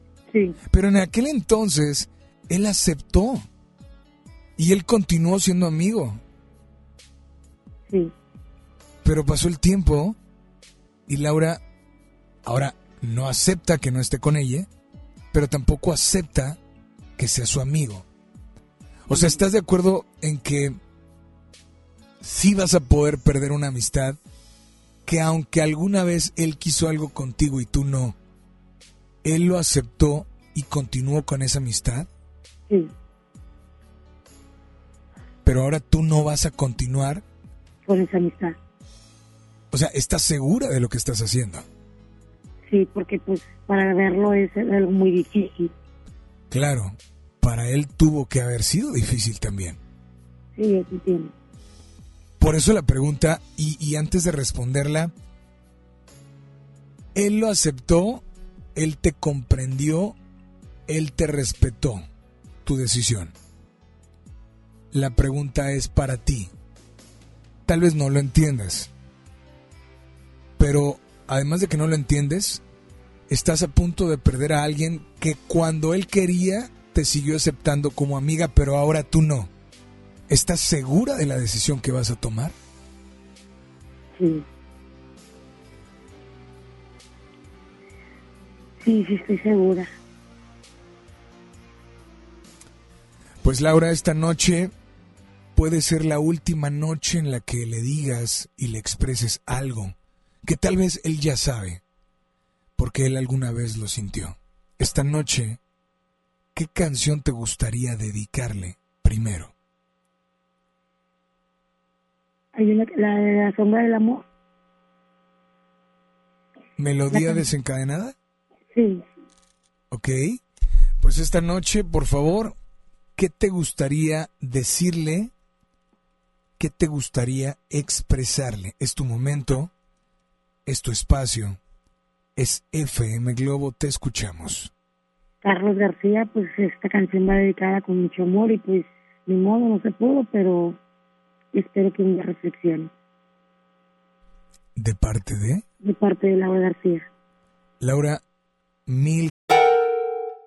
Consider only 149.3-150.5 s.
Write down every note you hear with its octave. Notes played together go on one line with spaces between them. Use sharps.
A4 A#4 F#5 G5